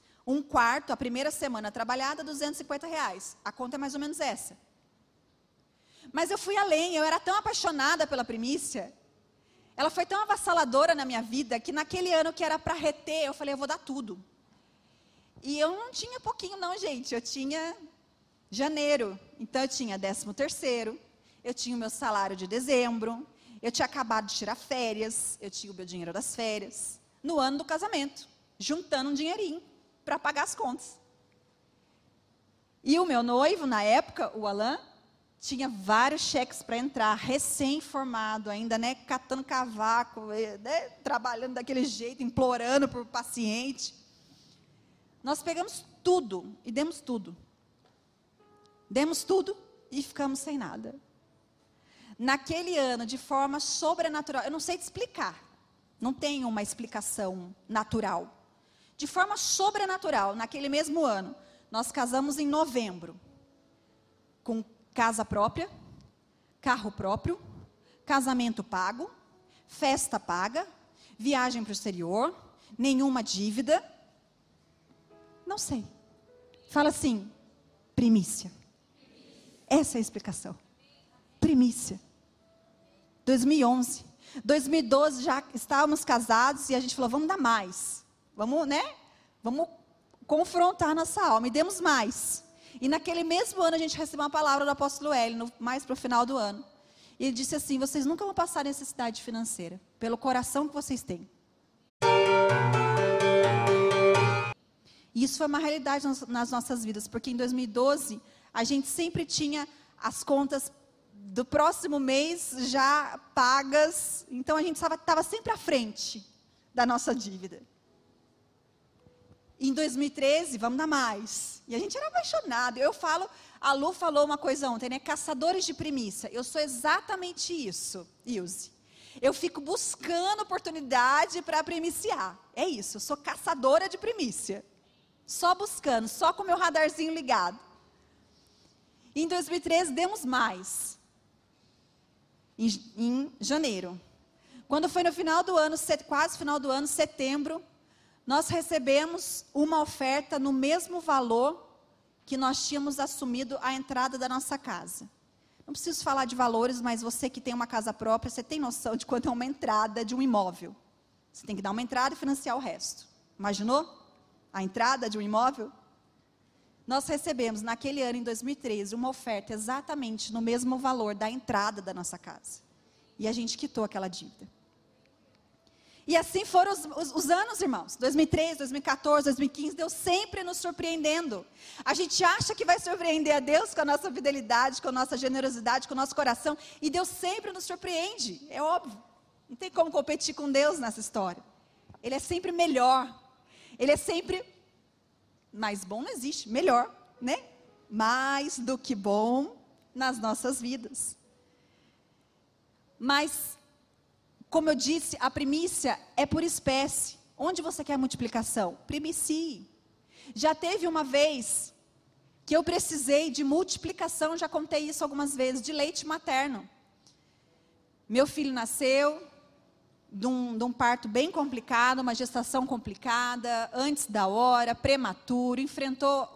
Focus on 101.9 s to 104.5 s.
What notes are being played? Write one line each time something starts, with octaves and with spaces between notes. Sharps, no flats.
G3 A#4
G3
B2
B2 A4
G3
G3
A#2
G3
G3
A#2 G#4